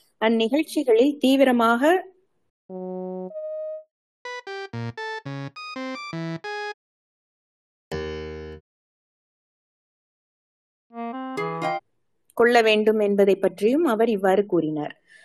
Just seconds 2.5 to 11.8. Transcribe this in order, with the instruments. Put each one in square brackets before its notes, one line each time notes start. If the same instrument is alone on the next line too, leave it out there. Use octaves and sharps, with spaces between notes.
[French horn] F#3
D#5
[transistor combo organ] B4
G4
A#2
A4
C#3
D#6
C4
D6
E3
G#4
[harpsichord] D#2
[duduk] A#3
C4
[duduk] E3 [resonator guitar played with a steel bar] G#4
[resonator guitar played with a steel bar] F4 D#5 G5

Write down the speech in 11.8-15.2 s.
கொள்ள வேண்டும் என்பதை பற்றியும் அவர் இவ்வாறு கூறினார்.